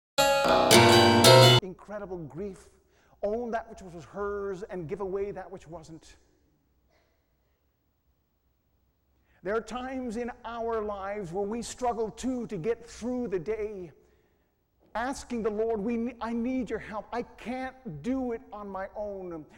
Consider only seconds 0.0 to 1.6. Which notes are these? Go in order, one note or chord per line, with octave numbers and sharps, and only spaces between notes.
C#4 D#5
B1 F#2
G2 A#2 A3
F#4 G5
B2 D#4 E4 A#4 C5
F#4 F5 F#5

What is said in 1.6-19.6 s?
incredible grief, own that which was hers, and give away that which wasn't. There are times in our lives where we struggle too to get through the day, asking the Lord, we, I need your help. I can't do it on my own.